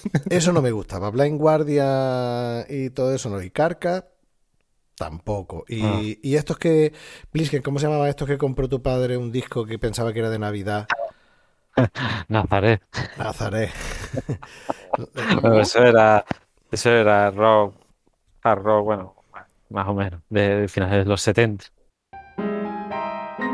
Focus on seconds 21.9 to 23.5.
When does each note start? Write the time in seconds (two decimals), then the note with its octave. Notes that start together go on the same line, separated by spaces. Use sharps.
22.13 G5
22.38 G3 G#3 E4
22.65 G#5
22.90 D#5 E5 G5 A#5 C6
23.38 G#3 B3 C4 A#5 C6 A#6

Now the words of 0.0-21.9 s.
eso no me gustaba. Blind Guardia y todo eso no. Y Carcass tampoco. Y, Ah. y estos que, Plisken, ¿cómo se llamaba estos que compró tu padre un disco que pensaba que era de Navidad? Nazaret. Nazaret. Bueno, eso era, eso era rock, hard rock, bueno, más o menos, de, de finales de los 70.